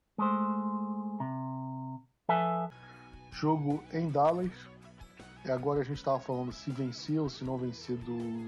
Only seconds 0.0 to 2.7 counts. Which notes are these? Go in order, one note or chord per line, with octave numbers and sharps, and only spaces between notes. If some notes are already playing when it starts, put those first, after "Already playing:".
G#3 A3 C5
C3
F3 A4 B4 E5 G#5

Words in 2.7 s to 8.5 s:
Jogo em Dallas. E agora a gente estava falando se vencer ou se não vencer do,